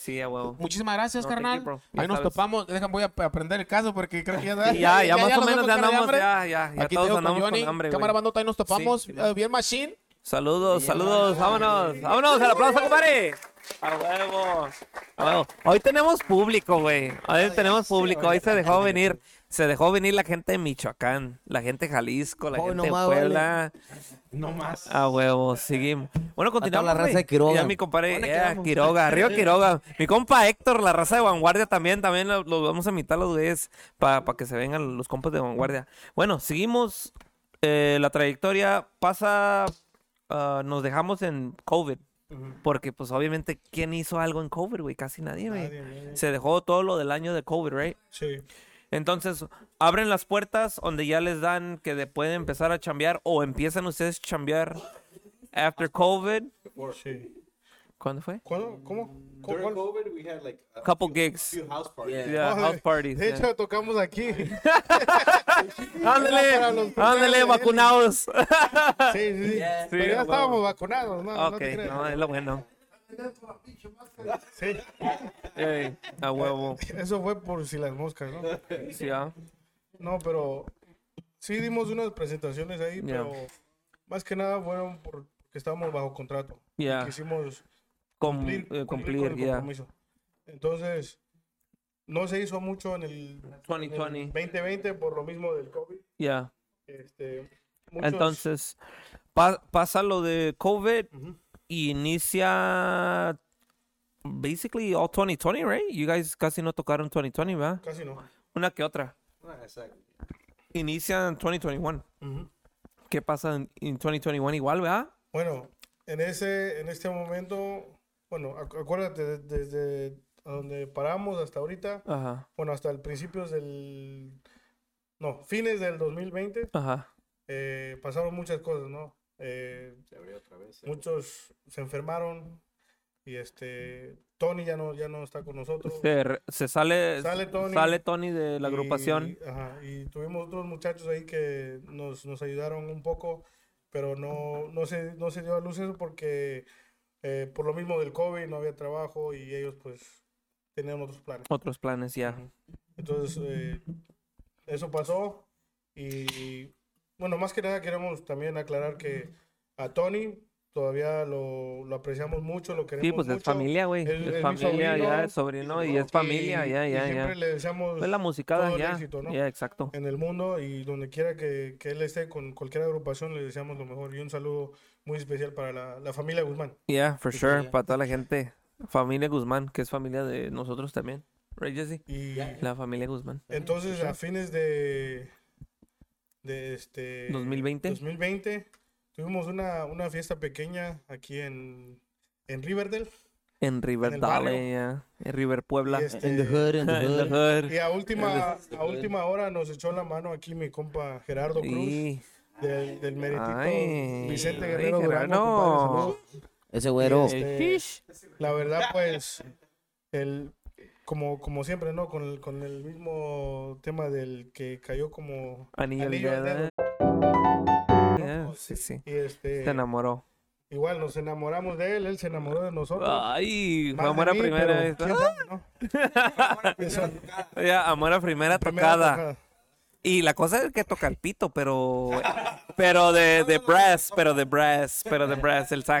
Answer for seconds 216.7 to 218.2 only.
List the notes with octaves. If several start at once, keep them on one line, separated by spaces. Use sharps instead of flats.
C5 E5
F#2 E3 G3 D5 F#5
D5 F#5
B5
F#5 A5
F#5 A5
G2 F#3 F#5 A5